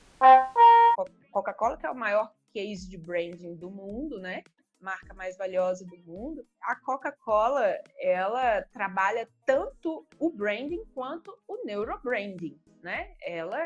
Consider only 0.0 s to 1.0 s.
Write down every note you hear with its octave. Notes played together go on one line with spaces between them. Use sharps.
C4
A#4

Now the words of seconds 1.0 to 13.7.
Coca-Cola que é o maior case de branding do mundo, né? Marca mais valiosa do mundo. A Coca-Cola, ela trabalha tanto o branding quanto o neurobranding, né? Ela